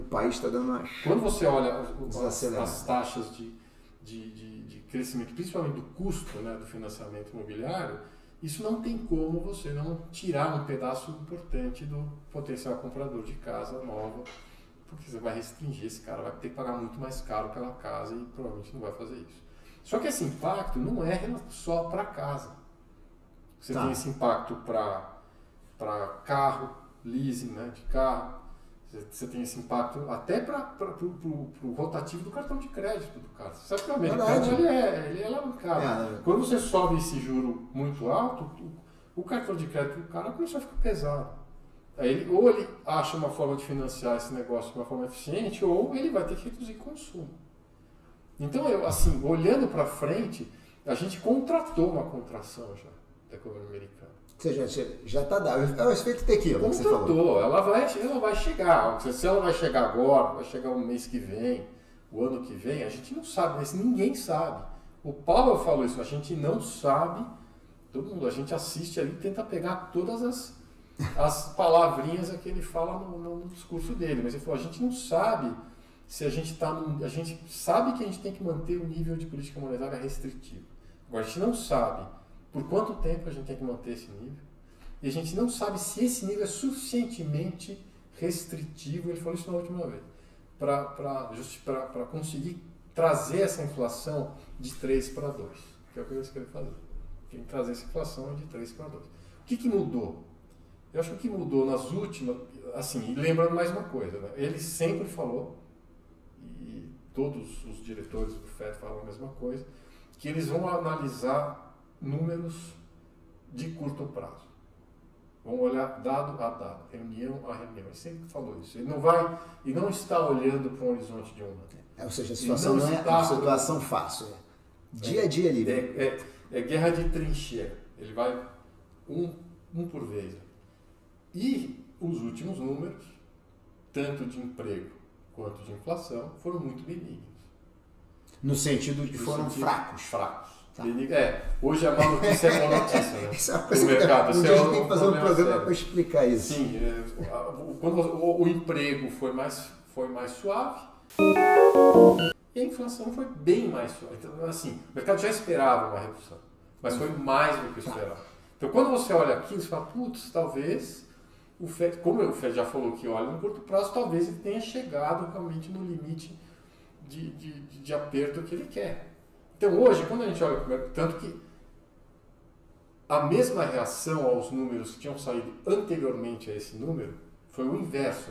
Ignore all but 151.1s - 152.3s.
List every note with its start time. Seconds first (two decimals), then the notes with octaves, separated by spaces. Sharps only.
151.19 G3 D#4 D#6
151.36 F#4 G#4 F#5 A5
151.57 G4 A#4 C#5
151.75 C#4 F#4 A#4 C#5
151.94 F#3 A#3 D4 E4 F4 A#4
152.19 E3 F6 F#6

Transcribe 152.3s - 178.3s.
e a inflação foi bem mais suave. Então, assim, o mercado já esperava uma redução, mas foi mais do que tá. esperava. Então, quando você olha aqui, você fala, putz, talvez o FED, como o FED já falou que olha no curto prazo, talvez ele tenha chegado realmente no limite de, de, de aperto que ele quer. Então, hoje, quando a gente olha, tanto que a mesma reação aos números que tinham saído anteriormente a esse número foi o inverso,